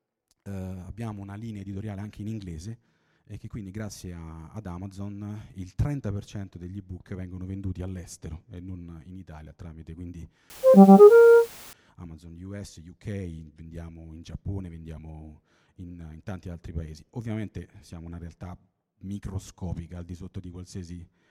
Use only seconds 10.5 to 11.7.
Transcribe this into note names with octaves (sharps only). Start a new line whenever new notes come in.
C5
G3
G3
G#4
A#4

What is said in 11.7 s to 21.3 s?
Amazon US, UK, vendiamo in Giappone, vendiamo in, in tanti altri paesi. Ovviamente siamo una realtà microscopica al di sotto di qualsiasi